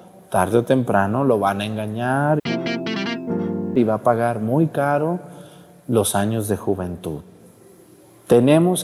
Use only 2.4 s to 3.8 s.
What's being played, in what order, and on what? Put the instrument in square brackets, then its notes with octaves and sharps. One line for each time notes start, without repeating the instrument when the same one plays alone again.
[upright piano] C3 F3 C4 E4 [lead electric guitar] A#3
[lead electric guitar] A#3
A3
G3
A#3
[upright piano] G2 F3 A#3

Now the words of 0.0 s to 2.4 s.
tarde o temprano lo van a engañar